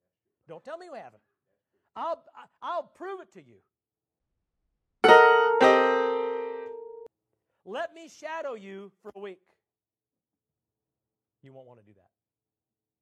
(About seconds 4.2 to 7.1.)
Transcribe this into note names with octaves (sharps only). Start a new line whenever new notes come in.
A4 A#4 D#5 F#5
C4 G4 D#5